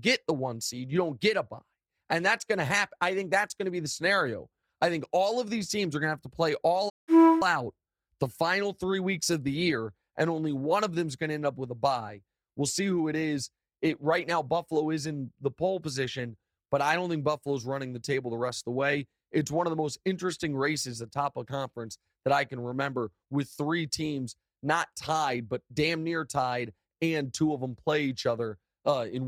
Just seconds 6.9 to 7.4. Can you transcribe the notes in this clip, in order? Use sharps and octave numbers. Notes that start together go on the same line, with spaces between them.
E4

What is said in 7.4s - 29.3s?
out the final three weeks of the year, and only one of them is going to end up with a bye. We'll see who it is. It right now, Buffalo is in the pole position, but I don't think Buffalo's running the table the rest of the way. It's one of the most interesting races at top of conference that I can remember with three teams not tied, but damn near tied, and two of them play each other uh, in